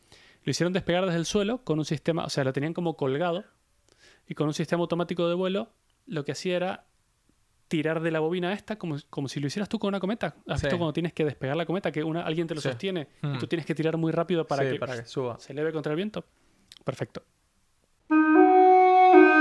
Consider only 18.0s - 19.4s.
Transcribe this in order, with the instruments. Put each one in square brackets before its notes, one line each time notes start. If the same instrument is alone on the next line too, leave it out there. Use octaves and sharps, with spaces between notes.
[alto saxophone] D#4
F#4
D#4